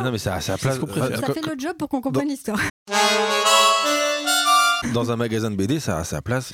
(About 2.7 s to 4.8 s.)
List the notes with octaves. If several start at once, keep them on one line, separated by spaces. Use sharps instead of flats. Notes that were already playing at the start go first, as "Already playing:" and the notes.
G#3 A3 G#4
G#3 C#5
C#5 E5 B5
D4
F5 F#5
F5 D6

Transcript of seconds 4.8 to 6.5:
dans un magasin de BD, ça a sa place.